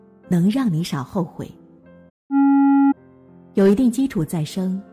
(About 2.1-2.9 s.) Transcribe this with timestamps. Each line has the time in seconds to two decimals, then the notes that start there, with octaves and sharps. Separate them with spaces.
2.30 C#4